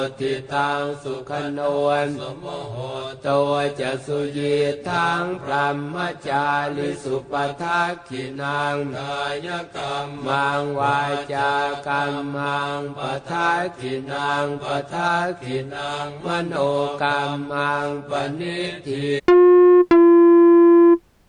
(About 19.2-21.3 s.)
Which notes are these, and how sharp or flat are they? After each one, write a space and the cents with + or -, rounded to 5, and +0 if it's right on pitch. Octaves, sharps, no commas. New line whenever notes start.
F4 +40
F4 -40